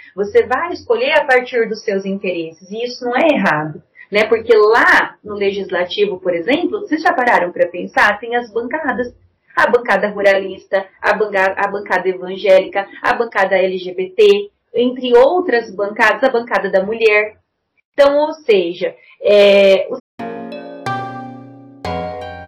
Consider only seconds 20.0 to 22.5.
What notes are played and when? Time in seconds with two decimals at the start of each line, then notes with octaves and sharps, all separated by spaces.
20.19 C#3 F3 A#3
20.52 D5
20.86 B2 G4
21.85 F2 G#3 A#4 B4 C#5 D#5 F#5
22.21 G5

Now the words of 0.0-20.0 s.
você vai escolher a partir dos seus interesses, e isso não é errado. Né? Porque lá no legislativo, por exemplo, vocês já pararam para pensar, tem as bancadas. A bancada ruralista, a bancada, a bancada evangélica, a bancada LGBT, entre outras bancadas, a bancada da mulher. Então, ou seja, é, os